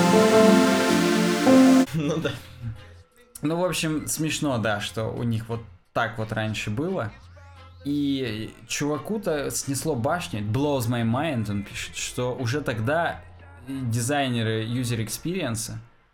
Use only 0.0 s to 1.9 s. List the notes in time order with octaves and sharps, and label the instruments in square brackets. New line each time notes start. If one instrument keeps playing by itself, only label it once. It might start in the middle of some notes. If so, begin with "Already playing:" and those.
Already playing: [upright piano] F3 [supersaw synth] G3 C4 F4 A4
[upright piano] A3
A3
[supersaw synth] F3 A3 D4 F4
[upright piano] C4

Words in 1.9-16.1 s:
Ну да. Ну, в общем, смешно, да, что у них вот так вот раньше было. И чуваку-то снесло башню, it blows my mind, он пишет, что уже тогда дизайнеры user experience